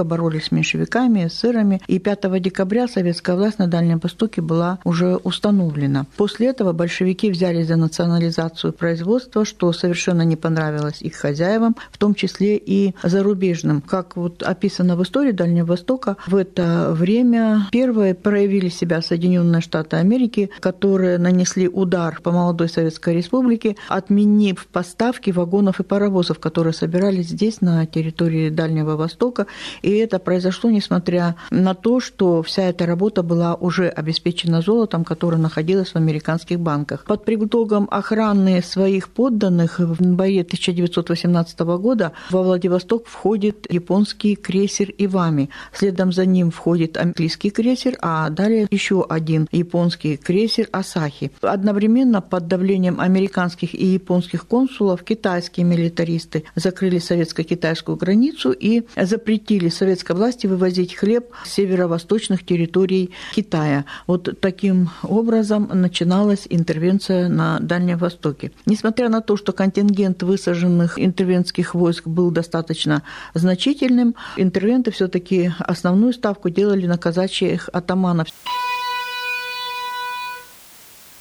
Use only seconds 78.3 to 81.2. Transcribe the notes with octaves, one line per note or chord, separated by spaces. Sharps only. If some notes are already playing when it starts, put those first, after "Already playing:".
B4 B5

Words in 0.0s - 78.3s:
боролись с меньшевиками, эсерами. И 5 декабря советская власть на Дальнем Востоке была уже установлена. После этого большевики взяли за национализацию производства, что совершенно не понравилось их хозяевам, в том числе и зарубежным. Как вот описано в истории Дальнего Востока, в это время первые проявили себя Соединенные Штаты Америки, которые нанесли удар по молодой Советской Республике, отменив поставки вагонов и паровозов, которые собирались здесь, на территории Дальнего Востока. И это произошло, несмотря на то, что вся эта работа была уже обеспечена золотом, которое находилось в американских банках. Под предлогом охраны своих подданных в январе 1918 года во Владивосток входит японский крейсер «Ивами». Следом за ним входит английский крейсер, а далее еще один японский крейсер «Асахи». Одновременно под давлением американских и японских консулов китайские милитаристы закрыли советско-китайскую границу и запретили советской власти вывозить хлеб с северо-восточных территорий Китая. Вот таким образом начиналась интервенция на Дальнем Востоке. Несмотря на то, что контингент высаженных интервентских войск был достаточно значительным, интервенты все-таки основную ставку делали на казачьих атаманов